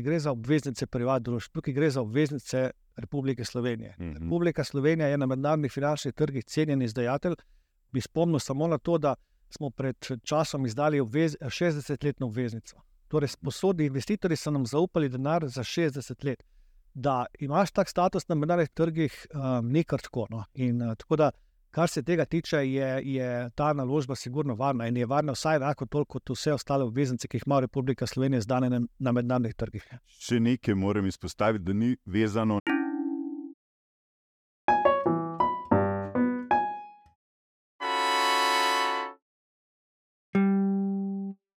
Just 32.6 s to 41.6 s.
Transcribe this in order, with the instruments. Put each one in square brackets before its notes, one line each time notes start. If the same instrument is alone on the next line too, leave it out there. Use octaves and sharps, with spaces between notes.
[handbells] C#4 D4 E4
[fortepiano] G#5
C#5
E3
B5
G2
B3
G#5
[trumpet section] C#4 D#4 F4 F#4 A4 B5
[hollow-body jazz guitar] G3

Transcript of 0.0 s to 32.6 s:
gre za obveznice privatnih družb, tukaj gre za obveznice Republike Slovenije. Mm -hmm. Republika Slovenija je na mednarodnih finančnih trgih cenjen izdajatelj. Bi spomnil samo na to, da smo pred časom izdali obvez, 60-letno obveznico. Torej, sposodni investitorji so nam zaupali denar za 60 let da imaš tak status na mednarodnih trgih, um, ni kar tako. No. In, uh, tako da, kar se tega tiče, je, je ta naložba sigurno varna in je varna vsaj enako toliko kot vse ostale obveznice, ki jih ima Republika Slovenija zdane na, na mednarodnih trgih. Še nekaj moram izpostaviti, da ni vezano